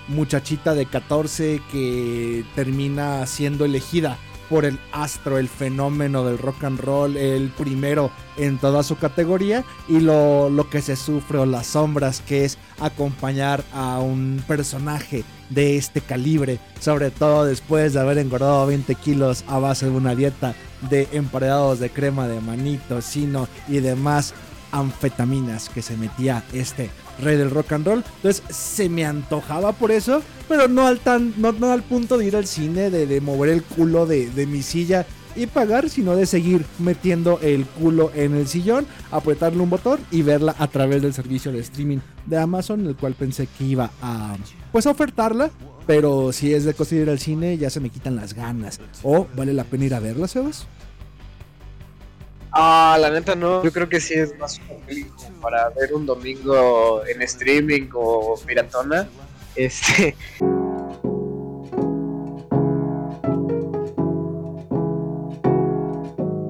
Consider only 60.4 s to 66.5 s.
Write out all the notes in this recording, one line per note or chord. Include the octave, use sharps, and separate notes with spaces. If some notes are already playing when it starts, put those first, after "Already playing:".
Already playing: C#2 C#3 F#3 F#4
C#2 C#3 F#3
F#4
C#2 C#3 E3 G#4
C#2 C#3 E3
F#2 C#3 E3 E5
A#4
G#4
F#2 C#3 E3 E4
C#2 C#3 E3
C#2 C#3 E3 F#4
G#2 D#3 F#3